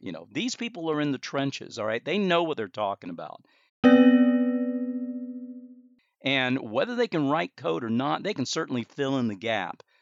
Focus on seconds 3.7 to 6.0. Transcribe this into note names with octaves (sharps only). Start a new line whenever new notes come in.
B3 C4 B4 D5 A#6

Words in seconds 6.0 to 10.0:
And whether they can write code or not, they can certainly fill in the gap